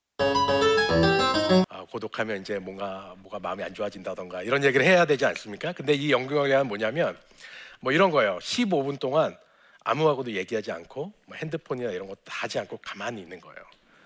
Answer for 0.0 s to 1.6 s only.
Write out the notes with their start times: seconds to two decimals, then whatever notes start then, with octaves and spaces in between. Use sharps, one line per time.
0.20 C#3
0.35 B5
0.48 C#3
0.61 A4
0.77 G#5
0.89 E2
1.03 G4
1.19 C4
1.34 D#4
1.49 F#3